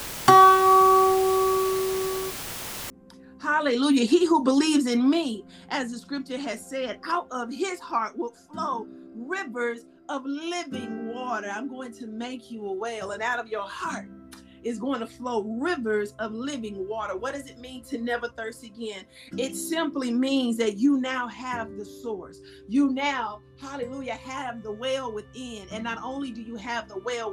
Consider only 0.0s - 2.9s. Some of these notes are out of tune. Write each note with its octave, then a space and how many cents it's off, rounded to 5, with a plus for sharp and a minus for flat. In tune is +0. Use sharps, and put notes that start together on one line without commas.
F#4 +45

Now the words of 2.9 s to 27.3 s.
Hallelujah. He who believes in me, as the scripture has said, out of his heart will flow rivers of living water. I'm going to make you a well, and out of your heart is going to flow rivers of living water. What does it mean to never thirst again? It simply means that you now have the source. You now, hallelujah, have the well within. And not only do you have the well